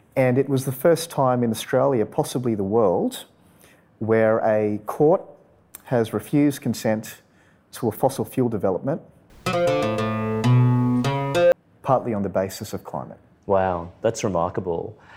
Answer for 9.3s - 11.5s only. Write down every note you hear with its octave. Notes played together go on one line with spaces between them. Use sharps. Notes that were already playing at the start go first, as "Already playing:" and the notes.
F#3
F3
D3
A2
A2
B2
C#3
F3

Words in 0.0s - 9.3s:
And it was the first time in Australia, possibly the world, where a court has refused consent to a fossil fuel development,